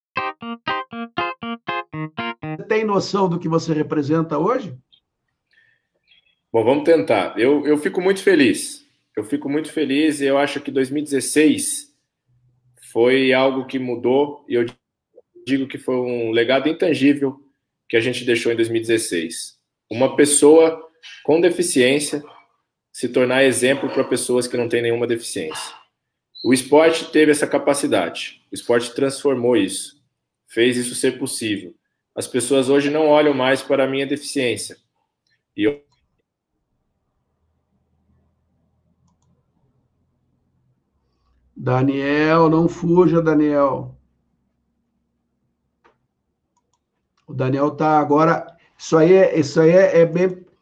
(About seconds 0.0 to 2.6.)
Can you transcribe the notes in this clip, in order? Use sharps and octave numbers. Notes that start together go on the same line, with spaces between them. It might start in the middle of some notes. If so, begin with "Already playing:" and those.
D#4 G4 C5
A#3
D#4 G4 C5
A#3
F4 G#4 C5
A#3
F4 G#4 C5
D#3
A#3 F4 A#4
D#3